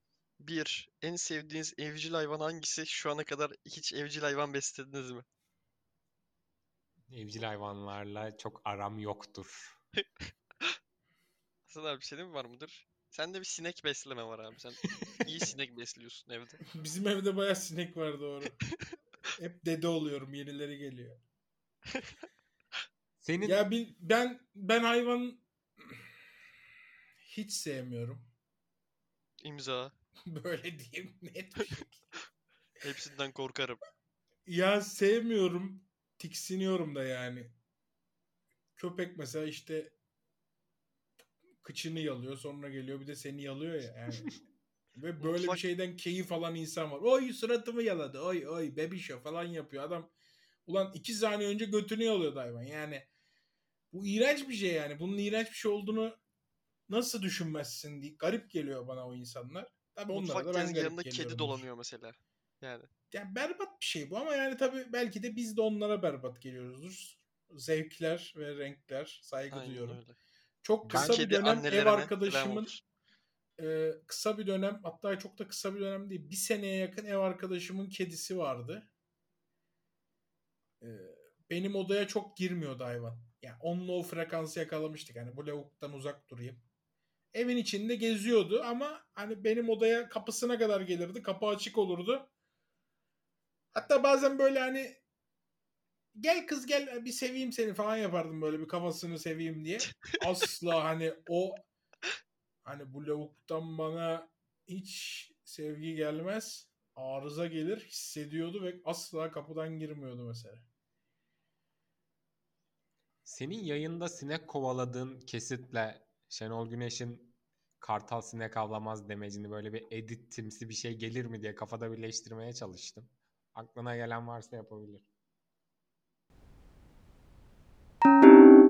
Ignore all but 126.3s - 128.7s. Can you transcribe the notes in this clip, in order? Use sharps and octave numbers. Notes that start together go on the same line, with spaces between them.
C#4 A#5
C4 C#4 D#4 E4 G4